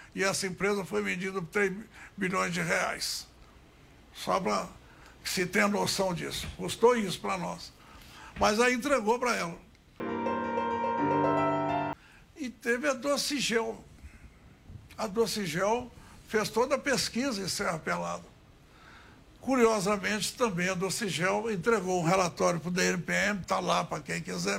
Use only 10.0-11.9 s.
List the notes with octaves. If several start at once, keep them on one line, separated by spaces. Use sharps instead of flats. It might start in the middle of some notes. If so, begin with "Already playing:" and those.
Already playing: G2 E3 G3 A#3 C5
A#4
C5
A#4
C5
A#4
C5
G2 D3 G3 A#4
C5
C5 E5
E5 G5
F5 A5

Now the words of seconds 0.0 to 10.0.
E essa empresa foi vendida por 3 bilhões de reais. Só para que se tenha noção disso. Custou isso para nós. Mas aí entregou para ela.